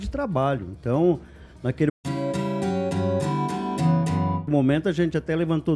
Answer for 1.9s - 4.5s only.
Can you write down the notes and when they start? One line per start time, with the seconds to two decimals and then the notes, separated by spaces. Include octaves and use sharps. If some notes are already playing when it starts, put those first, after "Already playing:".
2.05 C#3 G3 C#4 E4
2.34 C#3 G3 C#4 E4
2.62 G2 F#3 C#4 G4
2.91 G2 F#3 C#4 G4
3.20 D2 D3 G3 B3 E4
3.48 D2 D3 G3 B3 E4
3.78 F#2 C#3 E3 B3
4.06 F#2 C#3 E3 B3